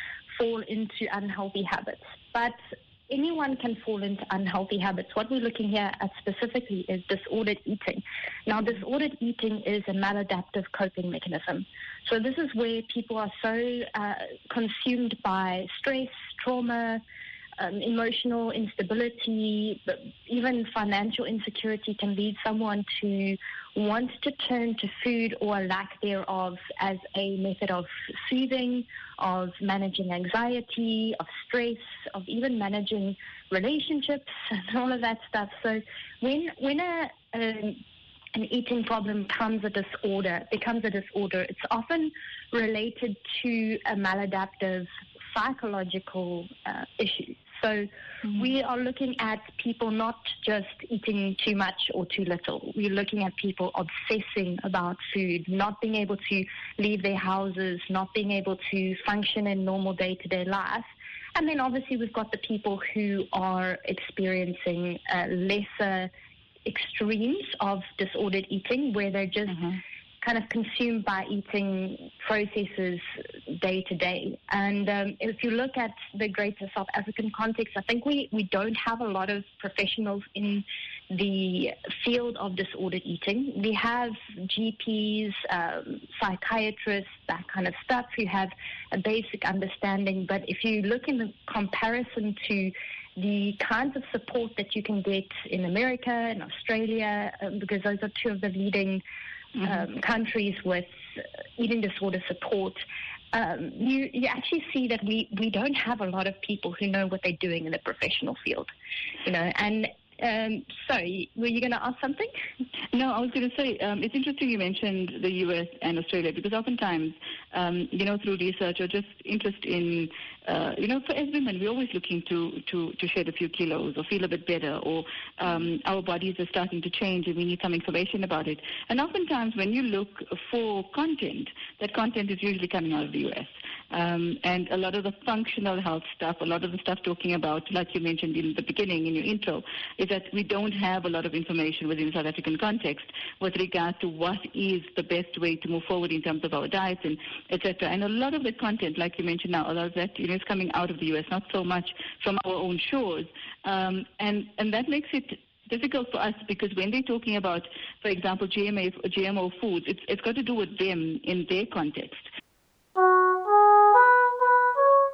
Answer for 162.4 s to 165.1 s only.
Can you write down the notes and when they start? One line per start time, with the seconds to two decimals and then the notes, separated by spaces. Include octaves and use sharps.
162.97 F#4
163.47 G#4
163.94 B4
164.41 B4
164.77 C#5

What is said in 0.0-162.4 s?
fall into unhealthy habits, but anyone can fall into unhealthy habits. What we're looking here at specifically is disordered eating. Now, disordered eating is a maladaptive coping mechanism. So this is where people are so uh, consumed by stress, trauma, um, emotional instability, but even financial insecurity can lead someone to want to turn to food or lack thereof as a method of soothing, of managing anxiety, of stress, of even managing relationships and all of that stuff. So when when a, a an eating problem becomes a disorder, becomes a disorder, it's often related to a maladaptive psychological uh, issue. So mm-hmm. we are looking at people not just eating too much or too little. We're looking at people obsessing about food, not being able to leave their houses, not being able to function in normal day to day life. And then obviously we've got the people who are experiencing uh, lesser extremes of disordered eating where they're just mm-hmm kind of consumed by eating processes day to day. And um, if you look at the greater South African context, I think we, we don't have a lot of professionals in the field of disordered eating. We have GPs, um, psychiatrists, that kind of stuff who have a basic understanding. But if you look in the comparison to the kinds of support that you can get in America and Australia, um, because those are two of the leading mm-hmm. um, countries with eating disorder support, um, you, you actually see that we, we don't have a lot of people who know what they're doing in the professional field, you know, and um, sorry, were you going to ask something? No, I was going to say um, it's interesting you mentioned the U.S. and Australia because oftentimes, um, you know, through research or just interest in, uh, you know, for as women, we're always looking to to to shed a few kilos or feel a bit better, or um, our bodies are starting to change and we need some information about it. And oftentimes, when you look for content, that content is usually coming out of the U.S. Um, and a lot of the functional health stuff, a lot of the stuff talking about, like you mentioned in the beginning in your intro, is that we don't have a lot of information within the South African context with regard to what is the best way to move forward in terms of our diets and etc. And a lot of the content, like you mentioned now, a lot of that you know, is coming out of the U.S., not so much from our own shores. Um, and, and that makes it difficult for us because when they're talking about, for example, GMO, GMO foods, it's, it's got to do with them in their context.